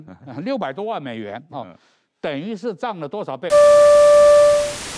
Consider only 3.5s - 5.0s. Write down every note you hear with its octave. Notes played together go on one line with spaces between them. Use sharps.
D5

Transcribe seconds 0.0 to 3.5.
六百多万美元啊，等于是涨了多少倍？